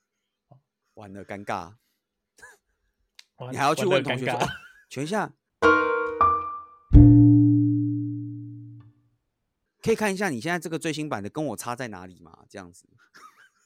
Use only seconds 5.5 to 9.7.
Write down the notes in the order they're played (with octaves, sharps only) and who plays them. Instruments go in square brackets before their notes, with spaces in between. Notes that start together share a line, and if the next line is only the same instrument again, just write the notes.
[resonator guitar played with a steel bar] D#4 A#4 B4 [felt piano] C6 C#6 F6
[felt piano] D6
[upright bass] A#2 D4